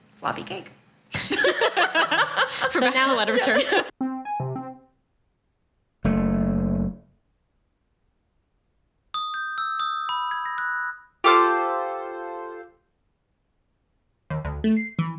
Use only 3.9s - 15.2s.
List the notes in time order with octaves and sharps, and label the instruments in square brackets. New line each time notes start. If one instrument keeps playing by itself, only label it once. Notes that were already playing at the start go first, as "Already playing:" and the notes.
[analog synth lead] C4
G#5
C3
C4
[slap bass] F#1 A3
[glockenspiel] D#6
G6
E6
D#6
B5
G#6
A#6
F#6
[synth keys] F4 A4 C5 [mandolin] G4 D6 F6
[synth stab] D#2
D2
A3
C7
E3